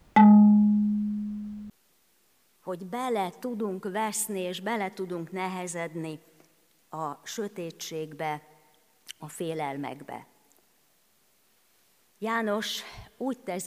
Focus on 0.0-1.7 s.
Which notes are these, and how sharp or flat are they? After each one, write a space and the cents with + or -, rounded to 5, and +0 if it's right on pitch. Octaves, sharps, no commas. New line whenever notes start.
G#3 +10 A5 -20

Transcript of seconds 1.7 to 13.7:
hogy bele tudunk veszni és bele tudunk nehezedni a sötétségbe, a félelmekbe. János úgy tesz